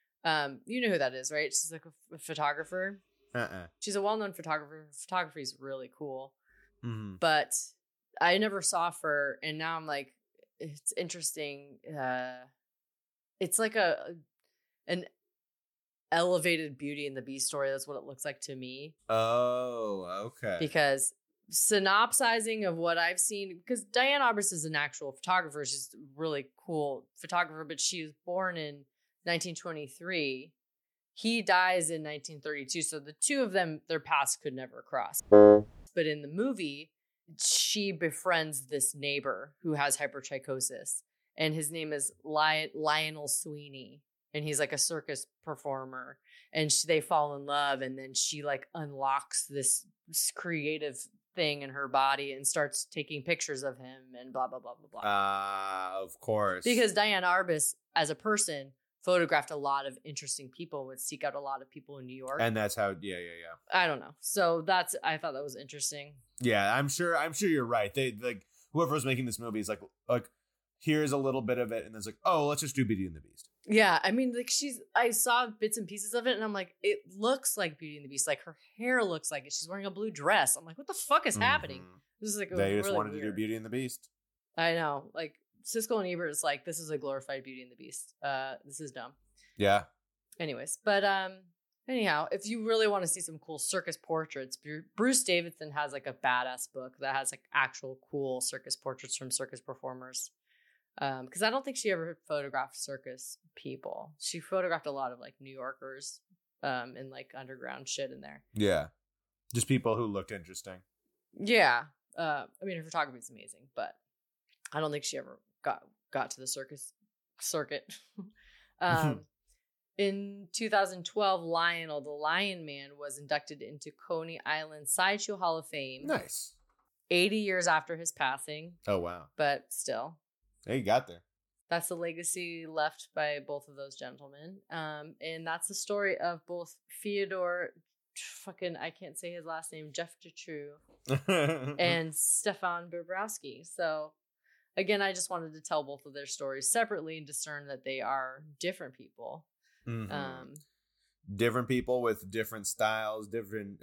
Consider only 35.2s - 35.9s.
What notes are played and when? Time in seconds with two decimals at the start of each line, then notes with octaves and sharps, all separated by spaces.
35.32 G#2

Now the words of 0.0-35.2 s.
Um, you know who that is, right? She's like a photographer. Uh-uh. She's a well-known photographer. Photography is really cool, Mhm. but I never saw her, and now I'm like, it's interesting. Uh, it's like a an elevated Beauty and the Beast story. That's what it looks like to me Oh, okay. because synopsizing of what I've seen, because Diane Arbus is an actual photographer. She's a really cool photographer, but she was born in 1923. He dies in 1932. So the two of them, their paths could never cross.